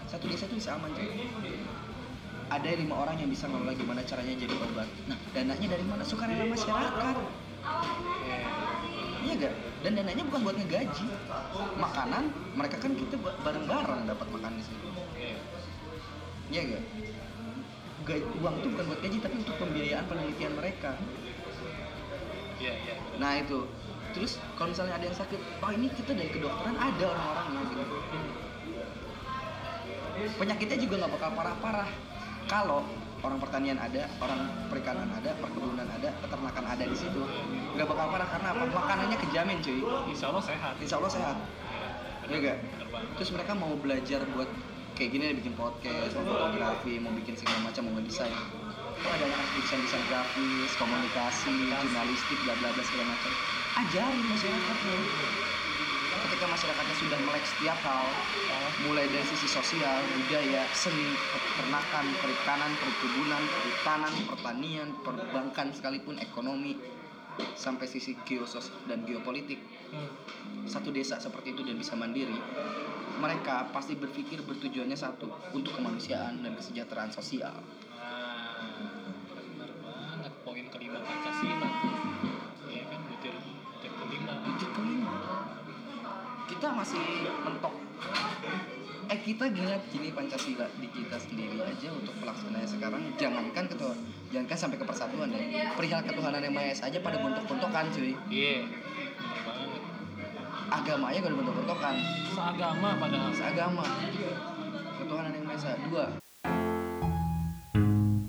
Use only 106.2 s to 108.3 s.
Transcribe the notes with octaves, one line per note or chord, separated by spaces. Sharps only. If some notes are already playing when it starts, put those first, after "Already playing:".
F2 A3
B1 E2 E3 G#5
B1 G#2 C3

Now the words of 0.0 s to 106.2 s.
Satu desa itu bisa aman cuy. Ada lima orang yang bisa ngelola gimana caranya jadi obat. Nah dananya dari mana? Sukarela masyarakat. Iya gak? Dan dananya bukan buat ngegaji. Makanan mereka kan kita ba- bareng-bareng dapat makan di sini. Iya. Iya gak? Ga- uang itu bukan buat gaji tapi untuk pembiayaan penelitian mereka. Iya, iya. Nah itu. Terus kalau misalnya ada yang sakit, oh ini kita dari kedokteran ada orang-orangnya gitu. Penyakitnya juga nggak bakal parah-parah. Kalau orang pertanian ada, orang perikanan ada, perkebunan ada, peternakan ada di situ, nggak bakal parah karena apa? Makanannya kejamin cuy. Insya Allah sehat. Insya Allah sehat. Iya gak? Bener banget. Terus mereka mau belajar buat kayak gini bikin podcast, mau fotografi, mau bikin segala macam, mau ngedesain. Itu ada desain desain grafis, komunikasi, jurnalistik, bla bla bla segala macam. Ajarin masyarakatnya. Ketika masyarakatnya sudah melek setiap hal, mulai dari sisi sosial, budaya, seni, peternakan, perikanan, perkebunan, perhutanan, pertanian, perbankan sekalipun ekonomi, sampai sisi geosos dan geopolitik, Hmm. satu desa seperti itu dan bisa mandiri, mereka pasti berpikir bertujuannya satu untuk kemanusiaan dan kesejahteraan sosial. Nah, benar banget poin kelima Pancasila. Iya kan butir butir kelima. Kita masih mentok. Eh kita ngeliat gini Pancasila di kita sendiri aja untuk pelaksananya sekarang jangankan ketua jangankan sampai ke persatuan ya perihal ketuhanan yang maha esa aja pada bentuk-bentukan cuy Iya. Banget. agamanya gak ada bentuk-bentukan Seagama padahal. seagama ketuhanan yang maha esa dua